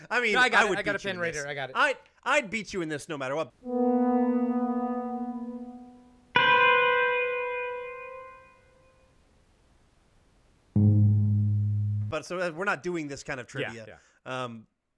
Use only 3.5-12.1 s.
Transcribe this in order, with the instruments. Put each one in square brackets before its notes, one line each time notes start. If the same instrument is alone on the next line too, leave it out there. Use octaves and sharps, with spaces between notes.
[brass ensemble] A#3 B3
[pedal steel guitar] B4 C5
[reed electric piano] G#2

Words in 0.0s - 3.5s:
I mean, No, I got it. would I got a pen right here. I got it. I'd, I'd beat you in this no matter what.